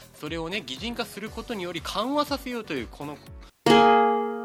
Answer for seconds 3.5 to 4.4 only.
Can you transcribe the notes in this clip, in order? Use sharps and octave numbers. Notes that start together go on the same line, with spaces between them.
A#3 G#4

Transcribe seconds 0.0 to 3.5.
それをね擬人化することにより緩和させようというこの